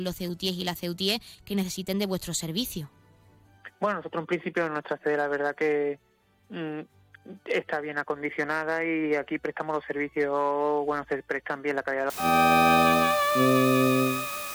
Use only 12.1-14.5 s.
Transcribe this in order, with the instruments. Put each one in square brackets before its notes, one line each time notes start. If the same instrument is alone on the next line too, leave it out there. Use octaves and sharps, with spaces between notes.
[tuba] E2 [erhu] D5 [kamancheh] G5 D#6
[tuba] C3 [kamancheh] D#6